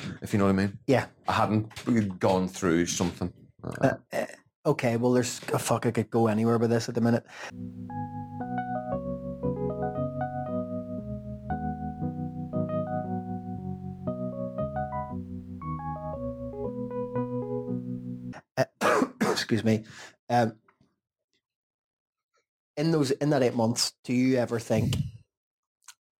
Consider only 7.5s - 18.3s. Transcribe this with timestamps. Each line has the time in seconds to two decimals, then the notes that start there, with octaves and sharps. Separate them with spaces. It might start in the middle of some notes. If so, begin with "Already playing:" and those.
Already playing: G#2 F#3 B3
7.89 G#2 D#3 B3 G#5
8.40 B2 F#3 B3 F#5
8.58 F#5
8.75 D#5
8.92 C#2 C#3 F#3 B3 C#5
9.43 D#2 C#3 F#3 B3 B4
9.56 G#4
9.70 D#5
9.82 F#5
9.95 F#2 C#3 B3 D#5
10.21 F#5
10.46 G#2 F#3 B3 D#5
10.98 C#2 B2 G#3
11.49 D#2 D#3 G#3 B3 F#5
12.01 F#2 D#3 F#3 B3
12.53 G#2 D#3 F#3 B3 D#5
12.69 D#5
12.87 F#5
13.04 G#2 F#3 B3
13.55 F#2 C#3 F#3
14.07 B2 F#3 B3 D#5
14.33 C#5
14.58 D#2 C#3 G#3 D#5
14.76 F#5
14.92 B5
15.10 F#2 F#3 B3
15.62 D#2 D#3 B3 C#6
15.79 G#5
15.96 D#5
16.13 C#2 B2 B3 C#5
16.53 G#4
16.64 B2 G#3 B3 B4
16.91 B4
17.16 B2 B3 B4
17.42 G#4
17.67 B2 F#3 B3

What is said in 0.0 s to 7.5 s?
If you know what I mean. yeah I hadn't gone through something. Uh, uh, okay, well, there's a fuck. I could go anywhere with this at the minute.